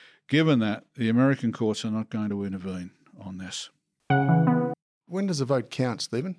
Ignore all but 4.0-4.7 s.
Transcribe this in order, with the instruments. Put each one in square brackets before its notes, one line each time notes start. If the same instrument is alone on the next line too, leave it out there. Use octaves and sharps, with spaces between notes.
[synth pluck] C#3 F#5
E3
B3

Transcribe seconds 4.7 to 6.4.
when does a vote count, Stephen?